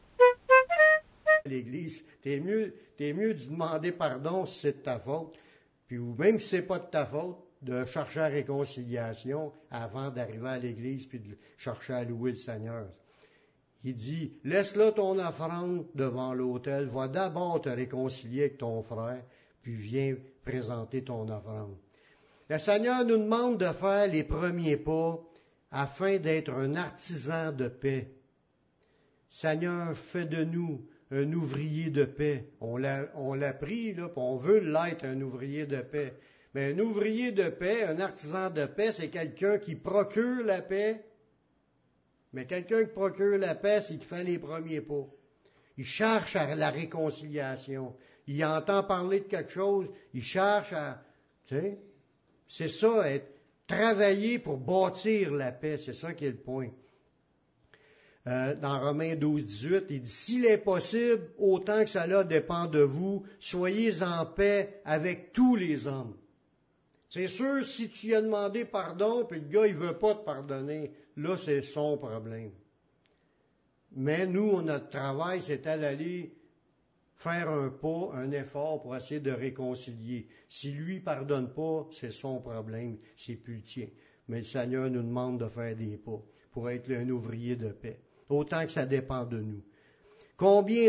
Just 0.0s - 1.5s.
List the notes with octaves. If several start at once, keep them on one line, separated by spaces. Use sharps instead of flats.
B4
C5
F5
D#5
D#5